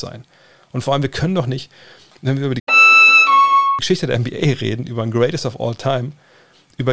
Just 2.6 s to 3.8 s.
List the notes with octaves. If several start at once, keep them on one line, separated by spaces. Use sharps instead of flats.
E6
C#6